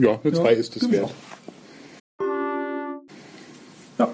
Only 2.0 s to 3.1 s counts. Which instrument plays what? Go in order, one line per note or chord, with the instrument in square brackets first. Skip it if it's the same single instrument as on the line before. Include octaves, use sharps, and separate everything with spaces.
[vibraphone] C#4 F4 [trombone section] D4 [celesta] G4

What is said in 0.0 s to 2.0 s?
Ja, eine 2 ist es wert.